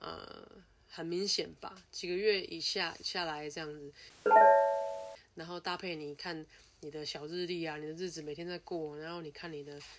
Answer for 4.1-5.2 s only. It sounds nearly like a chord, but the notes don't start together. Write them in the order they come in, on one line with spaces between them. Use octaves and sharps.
B4 A5 E5 C#5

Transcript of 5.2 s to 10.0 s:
然后搭配你看你的小日历啊，你的日子每天在过，然后你看你的。